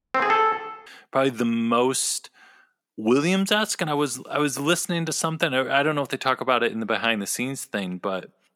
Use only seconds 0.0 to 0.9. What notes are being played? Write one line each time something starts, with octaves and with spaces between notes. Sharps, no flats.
C4
G#4
A4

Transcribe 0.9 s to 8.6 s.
probably the most Williams esque. And I was I was listening to something. I don't know if they talk about it in the behind the scenes thing, but